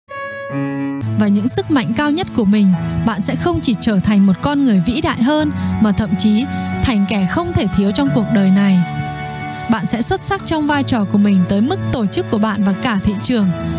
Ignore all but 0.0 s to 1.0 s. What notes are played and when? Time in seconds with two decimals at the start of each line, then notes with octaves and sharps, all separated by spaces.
0.11 C#5
0.51 C#3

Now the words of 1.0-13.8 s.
và những sức mạnh cao nhất của mình bạn sẽ không chỉ trở thành một con người vĩ đại hơn mà thậm chí thành kẻ không thể thiếu trong cuộc đời này. Bạn sẽ xuất sắc trong vai trò của mình tới mức tổ chức của bạn và cả thị trường